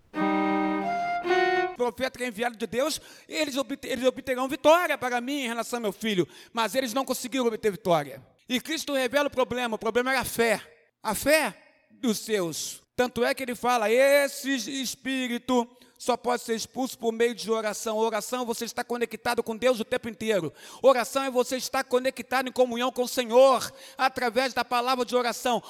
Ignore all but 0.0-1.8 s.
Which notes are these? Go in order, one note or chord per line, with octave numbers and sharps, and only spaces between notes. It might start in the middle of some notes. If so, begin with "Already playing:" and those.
G3 D#4
F5
F4 F#4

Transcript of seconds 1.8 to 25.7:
profeta que é enviado de Deus, eles, eles obterão vitória para mim em relação ao meu filho. Mas eles não conseguiram obter vitória. E Cristo revela o problema: o problema era a fé. A fé dos seus. Tanto é que ele fala: esse espírito só pode ser expulso por meio de oração. Oração, você está conectado com Deus o tempo inteiro. Oração é você estar conectado em comunhão com o Senhor, através da palavra de oração.